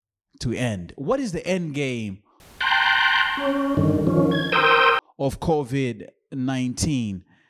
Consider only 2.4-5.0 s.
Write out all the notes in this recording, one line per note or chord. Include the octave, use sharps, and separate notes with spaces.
G5 A5 A#5 C6 F#6 G6
C#4
G2 D3 D#3
D#3 F3 C#4
G#6
A#4 C5 G5 D#6 E6 G6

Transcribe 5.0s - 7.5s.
of COVID 19?